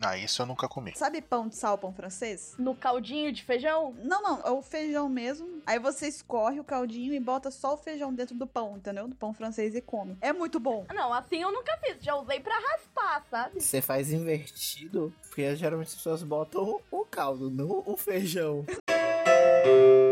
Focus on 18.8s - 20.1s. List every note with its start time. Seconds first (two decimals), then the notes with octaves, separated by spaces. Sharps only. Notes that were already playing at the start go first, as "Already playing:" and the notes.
18.88 E4 C#5
19.26 F3 E5
19.64 C3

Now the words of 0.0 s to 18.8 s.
Ah, isso eu nunca comi. Sabe pão de sal, pão francês? No caldinho de feijão? Não, não, é o feijão mesmo. Aí você escorre o caldinho e bota só o feijão dentro do pão, entendeu? Do pão francês e come. É muito bom. Não, assim eu nunca fiz. Já usei pra raspar, sabe? Você faz invertido, porque geralmente as pessoas botam o caldo, não o feijão.